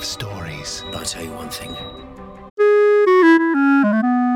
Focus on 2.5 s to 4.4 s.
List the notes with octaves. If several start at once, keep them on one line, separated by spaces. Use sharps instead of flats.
G#4
F#4
E4
E4
C#4
G#3
A3
B3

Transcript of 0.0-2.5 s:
stories. But I'll tell you one thing.